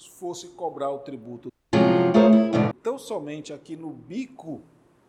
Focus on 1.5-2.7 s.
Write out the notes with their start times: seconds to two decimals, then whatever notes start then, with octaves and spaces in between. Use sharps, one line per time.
1.73 F#2 C3 F3 F#3 G#3 F4
2.14 A3 F4 G#4 A#4 C5 C#5
2.33 E4
2.53 E2 G#2 B2 D3